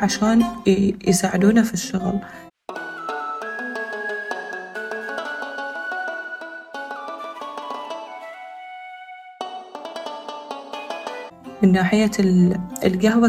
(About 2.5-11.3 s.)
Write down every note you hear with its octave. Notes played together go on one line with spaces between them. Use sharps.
F#3
E3 F#6
E6
D3 F#6
E6
A3 G#6
B3
A3
G#3
G#3
F#3
F#3
A3 F#6
A3 G#6
G#6
C#4 F#6
E4 E6
D4 F#6
C#4
C#4
E4
F#4
E4
E4
C#4 F#6
C#4
D6
E4
D6
E4
B5
D4 C#6
D4
B5
C#4
D4
A5
E4
F#5
E5
F#5
F#4
D4
E4
E4
D4
D4
C#4
D4 G#5
E4 G#5
D4 B4